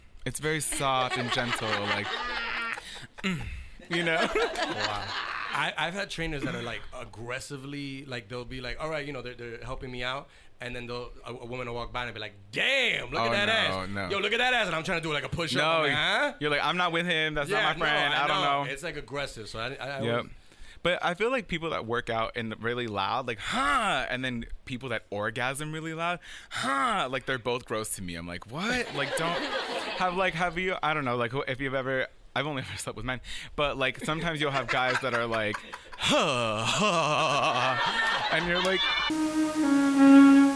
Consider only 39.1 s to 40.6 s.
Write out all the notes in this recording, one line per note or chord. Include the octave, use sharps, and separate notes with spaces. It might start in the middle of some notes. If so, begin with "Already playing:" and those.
Already playing: D#4
C#4
C#4